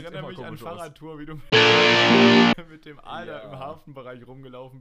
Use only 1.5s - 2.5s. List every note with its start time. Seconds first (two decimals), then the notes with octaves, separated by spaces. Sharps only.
1.53 A#2 D4 A4 G#6
2.10 A#3 G4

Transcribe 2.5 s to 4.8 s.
mit dem Aal da Ja. im Hafenbereich rumgelaufen